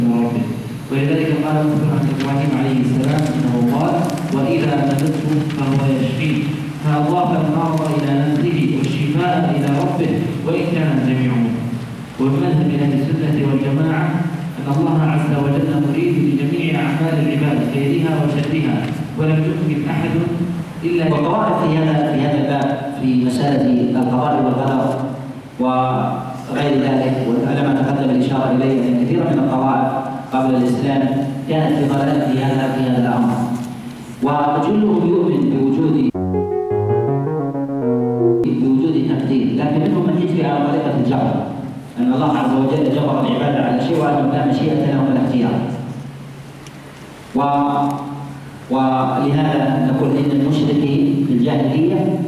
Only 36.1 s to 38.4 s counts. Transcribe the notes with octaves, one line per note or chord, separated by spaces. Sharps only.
F#2 F#4
G#4
F#4
G#2 G#4
A#2 G#4
C#3
D#3
C#3
C#3
C#3
B2 A#4
F#4
F4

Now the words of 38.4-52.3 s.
بوجود تقدير لكن منهم من يجري على طريقة الجبر أن الله عز وجل جبر العباد على شيء وأنهم لا مشيئة لهم ولا اختيار. و ولهذا نقول إن المشركين في الجاهلية